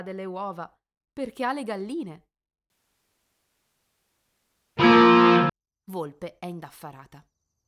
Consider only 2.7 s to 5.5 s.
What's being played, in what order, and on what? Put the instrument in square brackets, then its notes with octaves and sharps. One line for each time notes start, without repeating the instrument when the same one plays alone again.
[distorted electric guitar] F3 [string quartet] A#3 [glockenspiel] B5 E6 G#6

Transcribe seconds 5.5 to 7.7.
Volpe è indaffarata.